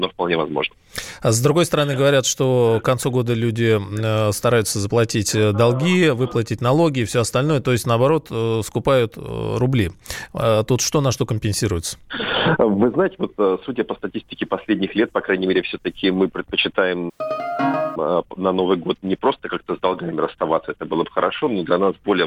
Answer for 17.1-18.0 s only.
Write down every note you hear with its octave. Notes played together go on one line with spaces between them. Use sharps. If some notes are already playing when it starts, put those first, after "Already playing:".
D#5
D#5
F5
D#3 A#3 C#4 F5
D#5